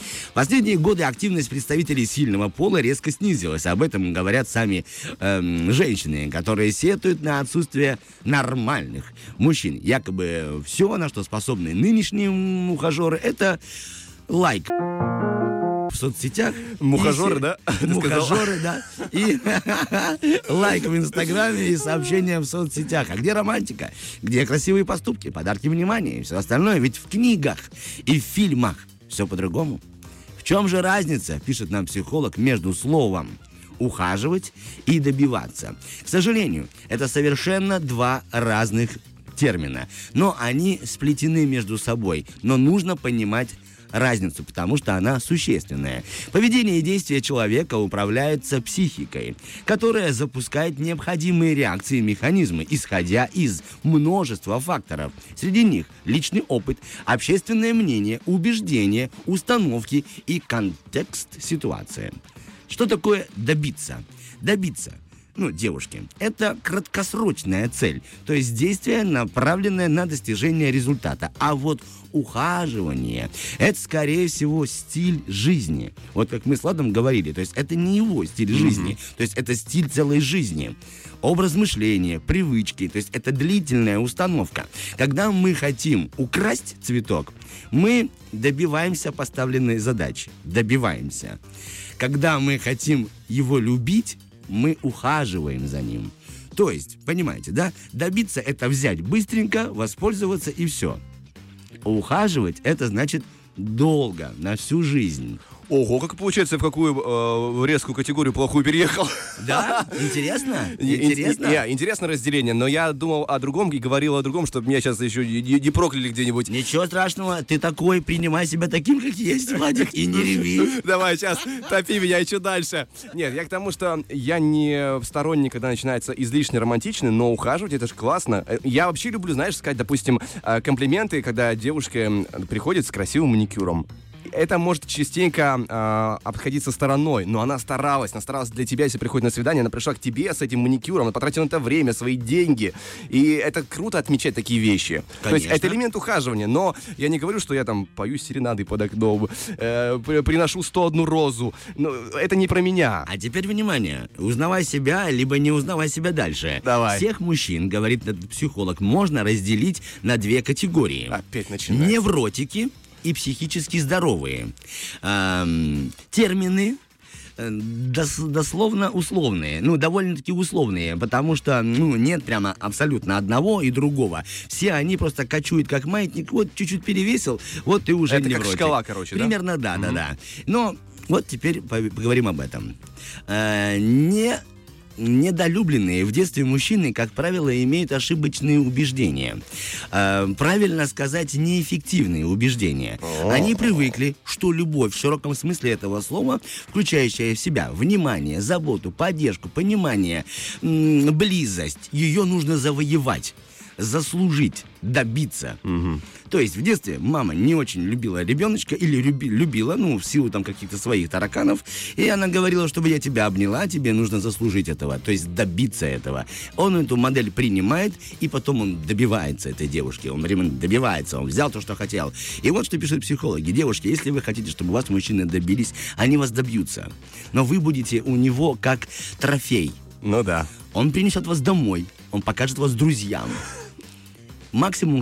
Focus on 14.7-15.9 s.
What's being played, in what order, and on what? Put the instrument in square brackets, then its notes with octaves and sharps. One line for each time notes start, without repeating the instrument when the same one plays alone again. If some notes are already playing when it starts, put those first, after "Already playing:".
Already playing: [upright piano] F4
F3
A#2
G#3
F4
F3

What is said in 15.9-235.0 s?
в соцсетях. И се- да? Мухажеры, да. И лайк в Инстаграме и сообщения в соцсетях. А где романтика? Где красивые поступки, подарки внимания и все остальное? Ведь в книгах и в фильмах все по-другому. В чем же разница, пишет нам психолог, между словом ухаживать и добиваться. К сожалению, это совершенно два разных термина, но они сплетены между собой, но нужно понимать разницу, потому что она существенная. Поведение и действия человека управляются психикой, которая запускает необходимые реакции и механизмы, исходя из множества факторов. Среди них личный опыт, общественное мнение, убеждения, установки и контекст ситуации. Что такое добиться? Добиться– ну, девушки, это краткосрочная цель, то есть действие, направленное на достижение результата. А вот ухаживание, это, скорее всего, стиль жизни. Вот как мы с Ладом говорили, то есть это не его стиль жизни, mm-hmm. то есть это стиль целой жизни. Образ мышления, привычки, то есть это длительная установка. Когда мы хотим украсть цветок, мы добиваемся поставленной задачи. Добиваемся. Когда мы хотим его любить, мы ухаживаем за ним. То есть, понимаете, да? Добиться это взять быстренько, воспользоваться и все. Ухаживать это значит долго, на всю жизнь. Ого, как получается, в какую э, резкую категорию плохую переехал. Да? Интересно? Интересно? Не, интересно разделение, но я думал о другом и говорил о другом, чтобы меня сейчас еще не, не прокляли где-нибудь. Ничего страшного, ты такой, принимай себя таким, как есть, Владик, и не реви. Давай, сейчас, топи меня еще дальше. Нет, я к тому, что я не сторонник, когда начинается излишне романтичный, но ухаживать это же классно. Э, я вообще люблю, знаешь, сказать, допустим, э, комплименты, когда девушка приходит с красивым маникюром это может частенько э, обходиться стороной, но она старалась, она старалась для тебя, если приходит на свидание, она пришла к тебе с этим маникюром, она потратила на это время, свои деньги, и это круто отмечать такие вещи. Конечно. То есть это элемент ухаживания, но я не говорю, что я там пою серенады под окном, э, приношу 101 розу, но это не про меня. А теперь внимание, узнавай себя, либо не узнавай себя дальше. Давай. Всех мужчин, говорит психолог, можно разделить на две категории. Опять начинается. Невротики и психически здоровые. Эм, термины э, дос, дословно условные, ну, довольно-таки условные, потому что, ну, нет прямо абсолютно одного и другого. Все они просто кочуют как маятник, вот чуть-чуть перевесил, вот ты уже Это невротик. как шкала, короче, Примерно, да? да, да, да. Но вот теперь поговорим об этом. Э, не недолюбленные в детстве мужчины, как правило, имеют ошибочные убеждения. Э, правильно сказать, неэффективные убеждения. Они привыкли, что любовь в широком смысле этого слова, включающая в себя внимание, заботу, поддержку, понимание, близость, ее нужно завоевать заслужить, добиться. Угу. То есть в детстве мама не очень любила ребеночка или люби, любила, ну, в силу там каких-то своих тараканов, и она говорила, чтобы я тебя обняла, тебе нужно заслужить этого, то есть добиться этого. Он эту модель принимает, и потом он добивается этой девушки, он добивается, он взял то, что хотел. И вот что пишут психологи. Девушки, если вы хотите, чтобы вас мужчины добились, они вас добьются. Но вы будете у него как трофей. Ну да. Он принесет вас домой, он покажет вас друзьям. Максимум,